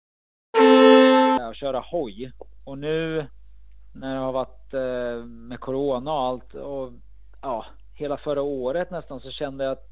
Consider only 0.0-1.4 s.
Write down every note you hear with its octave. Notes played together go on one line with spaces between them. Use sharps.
C4 A4